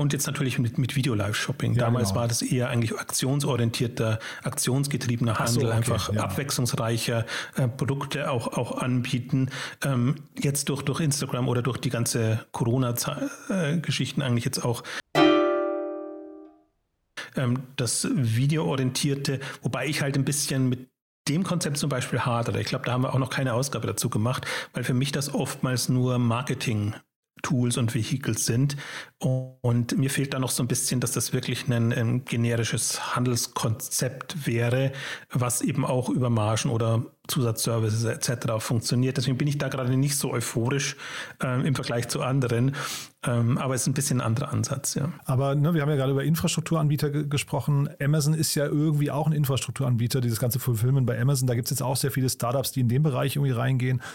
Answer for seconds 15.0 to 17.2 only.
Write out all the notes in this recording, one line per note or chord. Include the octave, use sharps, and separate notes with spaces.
D#4 F4 G4 D5 E5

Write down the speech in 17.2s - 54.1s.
ähm, das Videoorientierte, wobei ich halt ein bisschen mit dem Konzept zum Beispiel hadere. Ich glaube, da haben wir auch noch keine Ausgabe dazu gemacht, weil für mich das oftmals nur Marketing Tools und Vehicles sind. Und mir fehlt da noch so ein bisschen, dass das wirklich ein, ein generisches Handelskonzept wäre, was eben auch über Margen oder Zusatzservices etc. funktioniert. Deswegen bin ich da gerade nicht so euphorisch äh, im Vergleich zu anderen. Ähm, aber es ist ein bisschen ein anderer Ansatz, ja. Aber ne, wir haben ja gerade über Infrastrukturanbieter gesprochen. Amazon ist ja irgendwie auch ein Infrastrukturanbieter, dieses ganze Fulfillment bei Amazon. Da gibt es jetzt auch sehr viele Startups, die in den Bereich irgendwie reingehen.